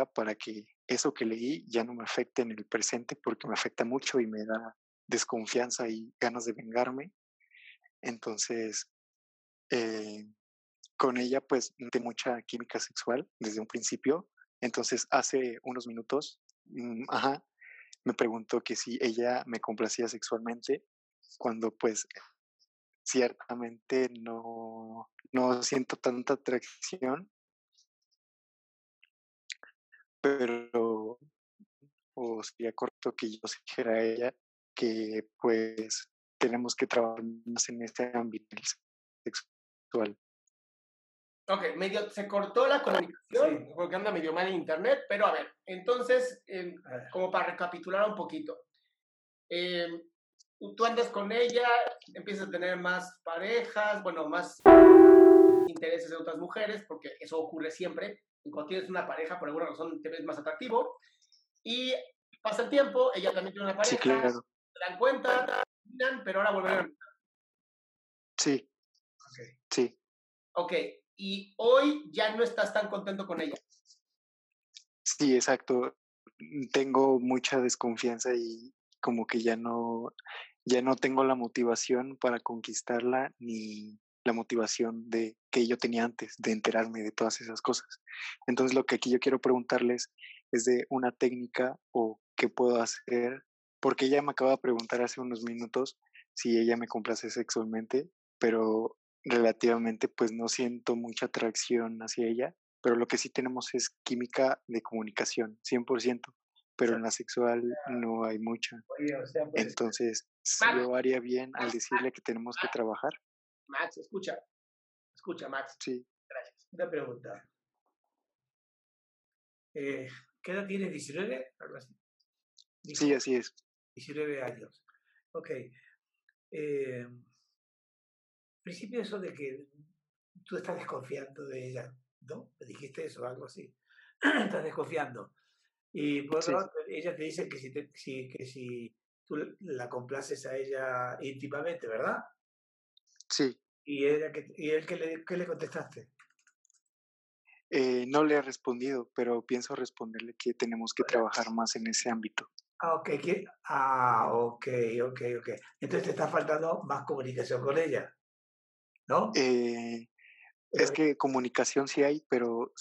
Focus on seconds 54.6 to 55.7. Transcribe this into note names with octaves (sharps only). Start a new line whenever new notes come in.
E4 F#4 G4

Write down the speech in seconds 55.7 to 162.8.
intereses en otras mujeres, porque eso ocurre siempre, y cuando tienes una pareja, por alguna razón te ves más atractivo, y pasa el tiempo, ella también tiene una pareja, sí, claro. se dan cuenta, pero ahora a Sí. Okay. Sí. Ok, y hoy ya no estás tan contento con ella. Sí, exacto. Tengo mucha desconfianza y como que ya no, ya no tengo la motivación para conquistarla ni la motivación de que yo tenía antes de enterarme de todas esas cosas. Entonces lo que aquí yo quiero preguntarles es de una técnica o qué puedo hacer, porque ella me acaba de preguntar hace unos minutos si ella me complace sexualmente, pero relativamente pues no siento mucha atracción hacia ella, pero lo que sí tenemos es química de comunicación, 100%, pero en la sexual no hay mucha. Pues, Entonces, yo haría bien al decirle que tenemos que trabajar. Max, escucha. Escucha, Max. Sí. Gracias. Una pregunta. Eh, ¿Qué edad tienes? ¿19? Algo así. Sí, así es. 19 años. Ok. Eh, principio eso de que tú estás desconfiando de ella, ¿no? Me dijiste eso, algo así. estás desconfiando. Y por otro lado, ella te dice que si, si, que si tú la complaces a ella íntimamente, ¿verdad? Sí. ¿Y, ella, y él qué le, qué le contestaste? Eh, no le he respondido, pero pienso responderle que tenemos que trabajar más en ese ámbito. Ah, ok, ah, ok, ok, ok. Entonces te está faltando más comunicación con ella, ¿no? Eh, es que comunicación sí hay, pero